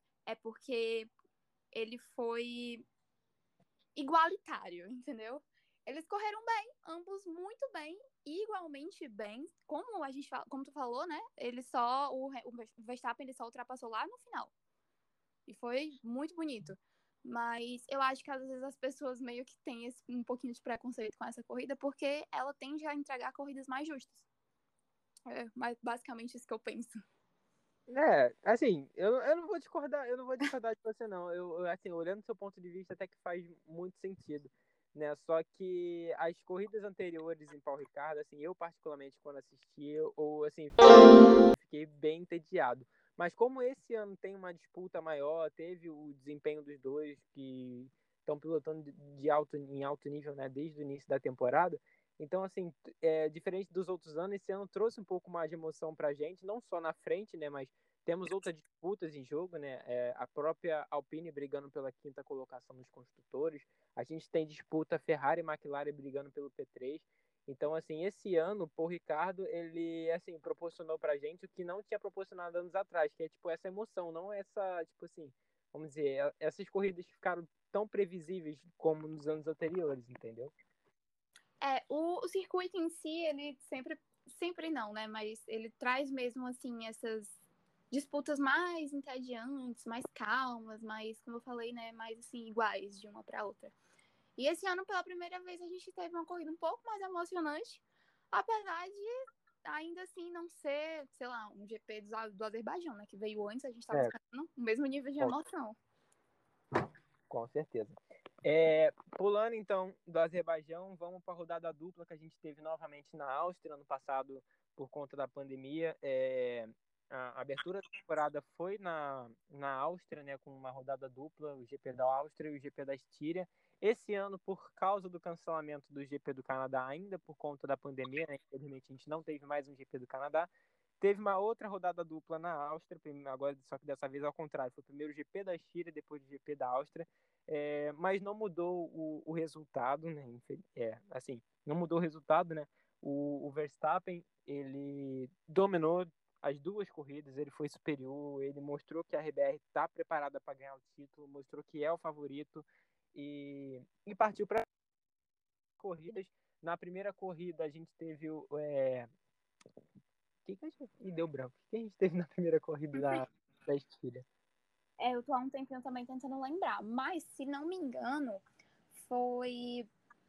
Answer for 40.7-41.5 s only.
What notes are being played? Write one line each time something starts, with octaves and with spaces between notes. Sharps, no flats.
A3 A#3 C4 F4 G4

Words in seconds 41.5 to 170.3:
fiquei bem entediado. Mas como esse ano tem uma disputa maior, teve o desempenho dos dois que estão pilotando de alto em alto nível, né, desde o início da temporada. Então, assim, é, diferente dos outros anos, esse ano trouxe um pouco mais de emoção pra gente, não só na frente, né, mas temos outras disputas em jogo, né? É, a própria Alpine brigando pela quinta colocação nos construtores. A gente tem disputa Ferrari e McLaren brigando pelo P3. Então, assim, esse ano, por Ricardo, ele, assim, proporcionou pra gente o que não tinha proporcionado anos atrás, que é, tipo, essa emoção, não essa, tipo assim, vamos dizer, essas corridas ficaram tão previsíveis como nos anos anteriores, entendeu? É, o, o circuito em si, ele sempre, sempre não, né? Mas ele traz mesmo, assim, essas disputas mais entediantes, mais calmas, mais, como eu falei, né? Mais, assim, iguais de uma para outra. E esse ano, pela primeira vez, a gente teve uma corrida um pouco mais emocionante, apesar de ainda assim não ser, sei lá, um GP do, do Azerbaijão, né? Que veio antes, a gente estava é. esperando o mesmo nível de emoção. Com certeza. É, pulando então do Azerbaijão, vamos para a rodada dupla que a gente teve novamente na Áustria ano passado por conta da pandemia. É, a abertura da temporada foi na, na Áustria, né, com uma rodada dupla, o GP da Áustria e o GP da Estíria. Esse ano, por causa do cancelamento do GP do Canadá, ainda por conta da pandemia, né, infelizmente a gente não teve mais um GP do Canadá, teve uma outra rodada dupla na Áustria, agora só que dessa vez ao contrário, foi primeiro o GP da Estíria, depois o GP da Áustria, é, mas não mudou o, o resultado, né, é, assim, não mudou o resultado, né, o, o Verstappen, ele dominou as duas corridas, ele foi superior, ele mostrou que a RBR está preparada para ganhar o título, mostrou que é o favorito e, e partiu para corridas. Na primeira corrida a gente teve o. É... Que que a gente... E deu branco. O que a gente teve na primeira corrida da, da Estíria? É, eu tô há um tempinho também tentando lembrar, mas se não me engano, foi